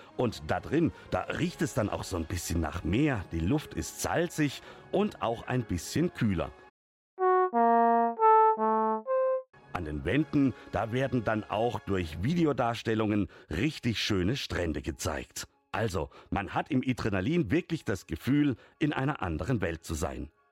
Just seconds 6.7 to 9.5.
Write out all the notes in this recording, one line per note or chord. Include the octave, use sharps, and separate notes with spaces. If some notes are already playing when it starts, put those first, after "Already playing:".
F#4
A#3
A4
A3
C5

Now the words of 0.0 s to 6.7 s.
und da drin, da riecht es dann auch so ein bisschen nach Meer. Die Luft ist salzig und auch ein bisschen kühler.